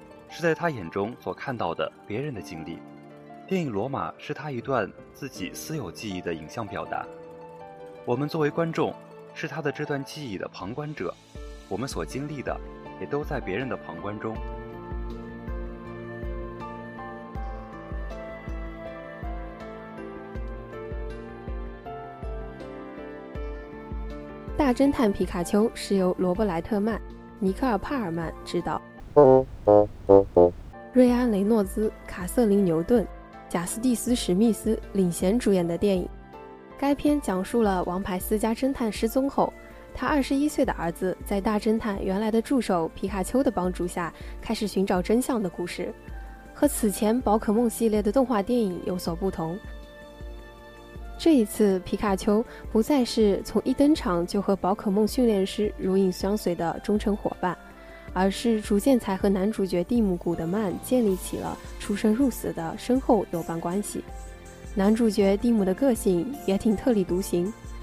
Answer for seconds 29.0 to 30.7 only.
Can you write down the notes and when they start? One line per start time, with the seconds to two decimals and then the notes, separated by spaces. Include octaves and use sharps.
29.17 D3
29.25 C3
29.67 G#2
30.09 G2
30.36 F2